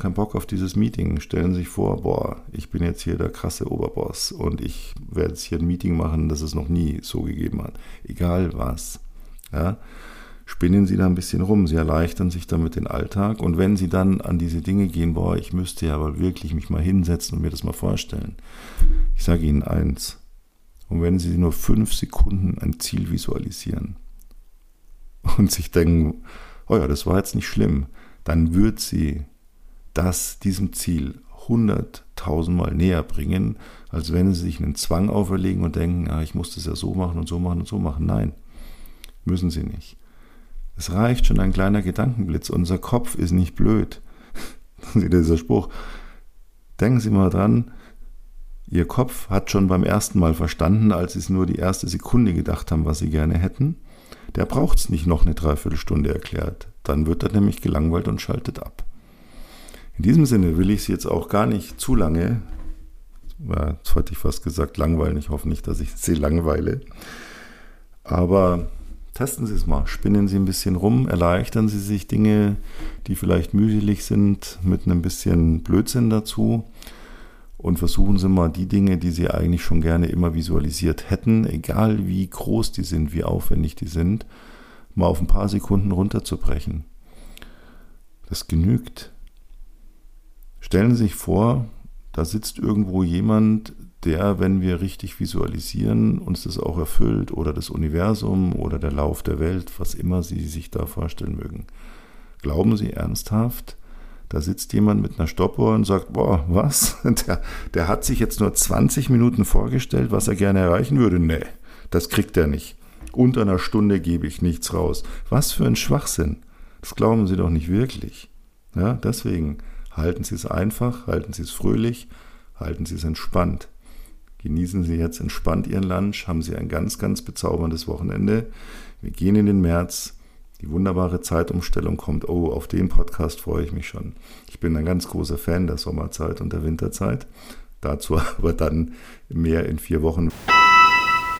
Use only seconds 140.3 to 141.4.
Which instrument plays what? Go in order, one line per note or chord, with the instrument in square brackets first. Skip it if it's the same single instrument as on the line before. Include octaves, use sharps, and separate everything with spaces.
[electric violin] B5 E6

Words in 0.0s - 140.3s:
keinen Bock auf dieses Meeting. Stellen Sie sich vor, boah, ich bin jetzt hier der krasse Oberboss und ich werde jetzt hier ein Meeting machen, das es noch nie so gegeben hat. Egal was. Ja, spinnen Sie da ein bisschen rum. Sie erleichtern sich damit den Alltag. Und wenn Sie dann an diese Dinge gehen, boah, ich müsste ja aber wirklich mich mal hinsetzen und mir das mal vorstellen. Ich sage Ihnen eins. Und wenn Sie nur fünf Sekunden ein Ziel visualisieren und sich denken, oh ja, das war jetzt nicht schlimm, dann wird sie das diesem Ziel hunderttausendmal näher bringen, als wenn sie sich einen Zwang auferlegen und denken, ah, ich muss das ja so machen und so machen und so machen. Nein, müssen sie nicht. Es reicht schon ein kleiner Gedankenblitz. Unser Kopf ist nicht blöd. Dieser Spruch. Denken Sie mal dran, Ihr Kopf hat schon beim ersten Mal verstanden, als Sie es nur die erste Sekunde gedacht haben, was Sie gerne hätten. Der braucht es nicht noch eine Dreiviertelstunde erklärt. Dann wird er nämlich gelangweilt und schaltet ab. In diesem Sinne will ich Sie jetzt auch gar nicht zu lange, jetzt hätte ich fast gesagt langweilen, ich hoffe nicht, dass ich Sie langweile, aber testen Sie es mal, spinnen Sie ein bisschen rum, erleichtern Sie sich Dinge, die vielleicht mühselig sind, mit einem bisschen Blödsinn dazu. Und versuchen Sie mal die Dinge, die Sie eigentlich schon gerne immer visualisiert hätten, egal wie groß die sind, wie aufwendig die sind, mal auf ein paar Sekunden runterzubrechen. Das genügt. Stellen Sie sich vor, da sitzt irgendwo jemand, der, wenn wir richtig visualisieren, uns das auch erfüllt oder das Universum oder der Lauf der Welt, was immer Sie sich da vorstellen mögen. Glauben Sie ernsthaft, da sitzt jemand mit einer Stoppuhr und sagt, boah, was? Der, der hat sich jetzt nur 20 Minuten vorgestellt, was er gerne erreichen würde. Nee, das kriegt er nicht. Unter einer Stunde gebe ich nichts raus. Was für ein Schwachsinn. Das glauben Sie doch nicht wirklich. Ja, deswegen halten Sie es einfach, halten Sie es fröhlich, halten Sie es entspannt. Genießen Sie jetzt entspannt Ihren Lunch, haben Sie ein ganz, ganz bezauberndes Wochenende. Wir gehen in den März. Die wunderbare Zeitumstellung kommt. Oh, auf den Podcast freue ich mich schon. Ich bin ein ganz großer Fan der Sommerzeit und der Winterzeit. Dazu aber dann mehr in vier Wochen,